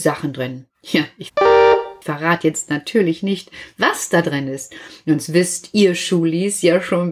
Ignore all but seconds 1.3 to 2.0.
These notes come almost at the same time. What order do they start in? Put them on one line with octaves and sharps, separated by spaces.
D5 G4 A#4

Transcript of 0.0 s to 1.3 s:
Sachen drin. Ja, ich